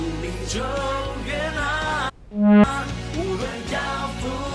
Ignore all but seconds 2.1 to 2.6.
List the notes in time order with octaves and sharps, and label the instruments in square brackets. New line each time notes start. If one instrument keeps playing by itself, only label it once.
[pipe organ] G#3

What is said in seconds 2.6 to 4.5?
无论要付